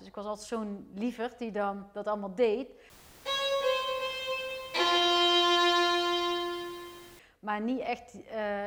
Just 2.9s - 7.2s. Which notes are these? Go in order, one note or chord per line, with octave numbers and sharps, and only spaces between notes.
C#5
C5
C5
F4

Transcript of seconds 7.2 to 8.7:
maar niet echt